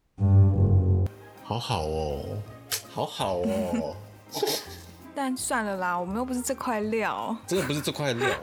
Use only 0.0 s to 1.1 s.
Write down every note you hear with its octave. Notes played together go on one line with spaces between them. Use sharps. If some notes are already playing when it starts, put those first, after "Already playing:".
G2
F#1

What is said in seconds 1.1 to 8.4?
好好哦，好好哦。但算了啦，我们又不是这块料，真的不是这块料。